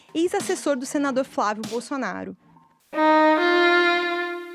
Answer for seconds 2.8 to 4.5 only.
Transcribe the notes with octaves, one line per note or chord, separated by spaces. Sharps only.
D#4
F4